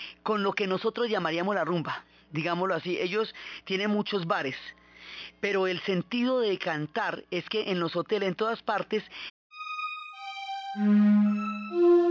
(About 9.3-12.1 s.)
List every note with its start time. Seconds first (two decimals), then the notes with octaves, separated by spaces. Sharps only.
9.49 D#6
10.11 G5
10.74 G#3
11.21 E6
11.69 F4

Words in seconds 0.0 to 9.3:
con lo que nosotros llamaríamos la rumba digámoslo así. Ellos tienen muchos bares, pero el sentido de cantar es que en los hoteles, en todas partes,